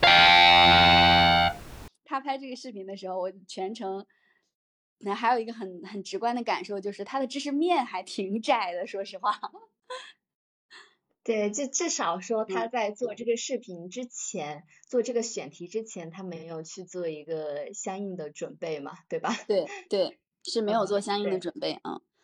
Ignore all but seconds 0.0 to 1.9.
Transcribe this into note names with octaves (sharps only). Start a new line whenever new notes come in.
F5 G5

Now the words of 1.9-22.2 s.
他拍这个视频的时候，我全程那还有一个很很直观的感受，就是他的知识面还挺窄的。说实话，对，就至少说他在做这个视频之前，做这个选题之前，他没有去做一个相应的准备嘛，对吧？对对，是没有做相应的准备啊。